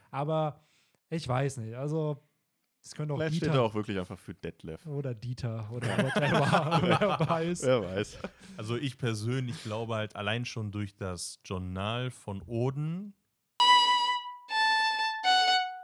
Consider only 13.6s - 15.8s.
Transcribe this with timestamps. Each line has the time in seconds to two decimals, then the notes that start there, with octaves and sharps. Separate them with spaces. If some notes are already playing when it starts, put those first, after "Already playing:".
Already playing: B5
14.51 A5
15.24 F#5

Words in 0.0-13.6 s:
Aber ich weiß nicht. Also, es könnte auch Vielleicht steht er Dieter auch wirklich einfach für Detlef. oder Dieter oder whatever, wer weiß. Wer weiß. Also ich persönlich glaube halt allein schon durch das Journal von Oden,